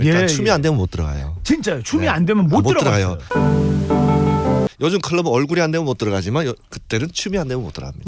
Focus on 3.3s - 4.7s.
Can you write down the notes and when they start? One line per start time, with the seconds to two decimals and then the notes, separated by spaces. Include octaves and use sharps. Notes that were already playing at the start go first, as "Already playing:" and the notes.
3.31 B4
3.35 E2 D3 G3 A4
3.90 E2 D3 G3 A4
4.08 A4
4.27 A4
4.45 C3 G3 C4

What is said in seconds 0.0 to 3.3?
일단 예, 춤이 예. 안 되면 못 들어가요. 진짜요. 춤이 네. 안 되면 못, 아, 못. 들어가요.